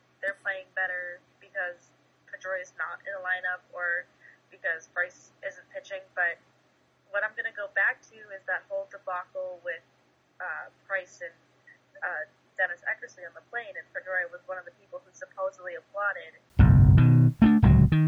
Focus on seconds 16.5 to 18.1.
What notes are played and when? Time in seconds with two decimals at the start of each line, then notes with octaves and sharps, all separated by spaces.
16.59 F#1 B1 G#2
16.97 B2 D#3
17.42 A3 C#4 D4
17.62 D1 C#2 D3 F#3
17.92 D#3